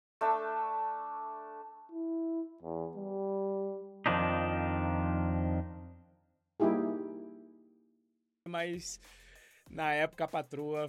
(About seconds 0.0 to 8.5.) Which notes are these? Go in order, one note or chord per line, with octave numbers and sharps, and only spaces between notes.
A3 D4 E5
E4
E2
G3
F2 D#3 F3 D4 D#4
G3 A#3 D#4 E4 G4 G#4